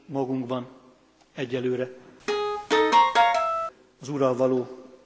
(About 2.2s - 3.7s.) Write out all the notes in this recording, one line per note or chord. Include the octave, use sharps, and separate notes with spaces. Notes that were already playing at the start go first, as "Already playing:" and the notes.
G#4
D#4 A4 D#6
C5 A#5 C#6
C#5 F5 A#5
E5